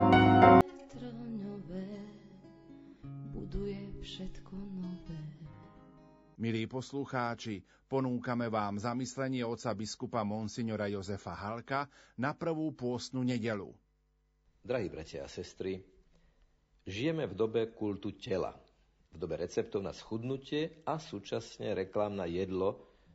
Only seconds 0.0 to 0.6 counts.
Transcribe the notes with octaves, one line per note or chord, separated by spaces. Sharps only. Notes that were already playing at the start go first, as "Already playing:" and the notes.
Already playing: G#2 F#3 C4 F5
F#5
F#3 C4 F5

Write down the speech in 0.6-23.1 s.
trňové buduje všetko nové. Milí poslucháči, ponúkame vám zamyslenie oca biskupa Monsignora Jozefa Halka na prvú pôstnu nedelu. Drahí bratia a sestry, žijeme v dobe kultu tela, v dobe receptov na schudnutie a súčasne reklám na jedlo,